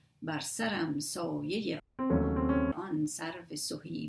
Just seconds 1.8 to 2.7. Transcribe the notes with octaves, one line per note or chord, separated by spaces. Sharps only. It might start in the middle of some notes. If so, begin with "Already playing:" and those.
C4
D#2 C#3 F#3 A3 C#4
C#4
C4
C#4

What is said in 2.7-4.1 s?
آن سرو سهی